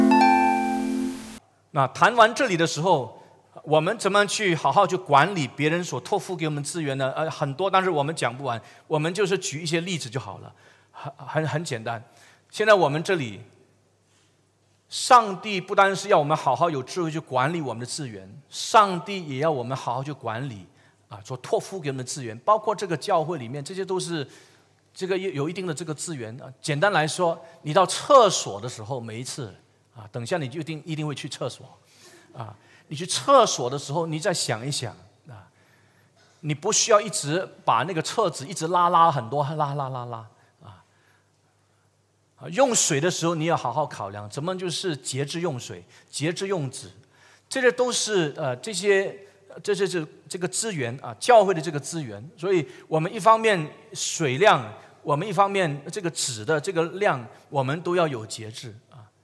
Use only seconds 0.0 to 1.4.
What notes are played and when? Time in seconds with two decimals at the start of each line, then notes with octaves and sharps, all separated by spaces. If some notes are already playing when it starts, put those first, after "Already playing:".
Already playing: A3 C4 F4
0.11 A5
0.21 G5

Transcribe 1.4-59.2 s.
那谈完这里的时候。我们怎么去好好去管理别人所托付给我们资源呢？呃，很多，但是我们讲不完。我们就是举一些例子就好了，很很很简单。现在我们这里，上帝不单是要我们好好有智慧去管理我们的资源，上帝也要我们好好去管理啊，所托付给我们的资源，包括这个教会里面，这些都是这个有有一定的这个资源啊。简单来说，你到厕所的时候，每一次啊，等下你就一定一定会去厕所啊。你去厕所的时候，你再想一想啊，你不需要一直把那个厕纸一直拉拉很多，拉拉拉拉啊。啊，用水的时候你要好好考量，怎么就是节制用水、节制用纸，这些都是呃这些这这是这个资源啊，教会的这个资源。所以我们一方面水量，我们一方面这个纸的这个量，我们都要有节制。